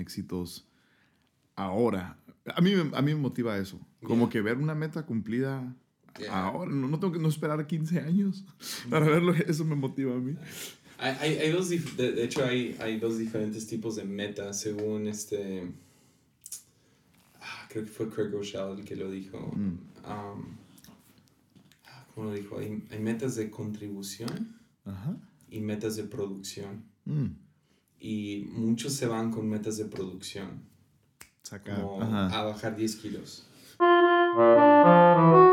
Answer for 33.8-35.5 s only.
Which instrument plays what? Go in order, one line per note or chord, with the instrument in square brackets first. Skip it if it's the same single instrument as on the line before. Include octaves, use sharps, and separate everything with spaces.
[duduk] F4
F4
A#2
D4
F3
E3
F#4